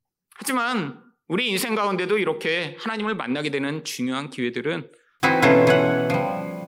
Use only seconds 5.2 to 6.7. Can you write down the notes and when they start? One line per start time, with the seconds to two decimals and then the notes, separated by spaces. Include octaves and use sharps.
5.23 E3 C4 D#4 E4 F#4 A#5
5.42 B2 E3 C#4 F4 A4 A#5
5.67 E3 C#5 F#5
6.10 F3 G3